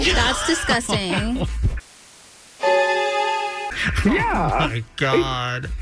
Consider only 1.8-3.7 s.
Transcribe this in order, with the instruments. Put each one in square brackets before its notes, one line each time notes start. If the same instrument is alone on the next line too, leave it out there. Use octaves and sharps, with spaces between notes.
[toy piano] F#4 C#5 [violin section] G#4 [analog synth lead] A5